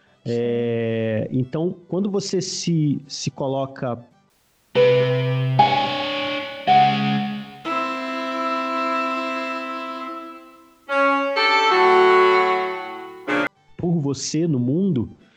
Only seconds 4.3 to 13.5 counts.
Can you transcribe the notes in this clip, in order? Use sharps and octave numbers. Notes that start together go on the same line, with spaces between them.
C3 B4
D4 C#5 G#5
C#3 G#3 F#5
C4 E4
C#4
D4 G4 A4
A2 F#3 F#4
A#2 C#3 F3 D4